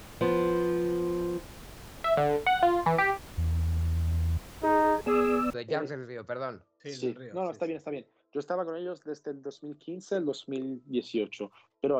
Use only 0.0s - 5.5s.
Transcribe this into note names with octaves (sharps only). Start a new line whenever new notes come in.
F3 B3
E5
D3
F#5
F4
E3
G4
E2
D#4 G#4
B3 G#4 D5 E6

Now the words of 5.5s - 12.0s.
de Jack del Río, perdón. Sí, no, no, está bien, está bien. Yo estaba con ellos desde el 2015 al 2018, pero